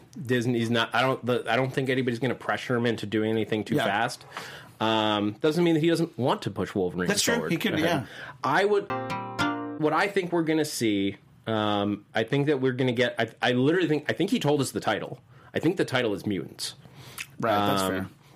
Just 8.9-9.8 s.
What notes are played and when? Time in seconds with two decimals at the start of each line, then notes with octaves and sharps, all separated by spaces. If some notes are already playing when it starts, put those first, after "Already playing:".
Already playing: A#2 A#3 C4 G4 C5
9.10 G3
9.39 A#3 D4 F4 A#4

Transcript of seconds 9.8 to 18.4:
What I think we're going to see. Um, I think that we're going to get. I, I literally think. I think he told us the title. I think the title is Mutants. Right, that's Um, fair.